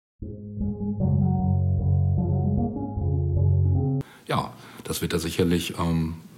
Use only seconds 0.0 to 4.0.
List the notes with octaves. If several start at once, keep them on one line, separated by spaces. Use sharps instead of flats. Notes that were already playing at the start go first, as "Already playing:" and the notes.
G#2
G#2 G#3
G#3
F#2 C#3 F#3
G#3
F#3
F#2 C#3
F#2 C#3
F#2 C#3 F3
F#3
G#3
G#2 A#3
C#4
F2 C#3
F#2 C#3
C#4
C#3 C4